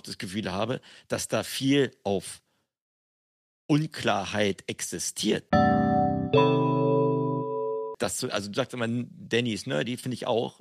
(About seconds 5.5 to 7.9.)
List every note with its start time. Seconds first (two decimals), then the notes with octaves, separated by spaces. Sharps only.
5.53 E2 G2 C3 A3 D5 F#5
6.33 C3 D#3 A4 C#5 B5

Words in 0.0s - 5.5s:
das Gefühl habe, dass da viel auf Unklarheit existiert.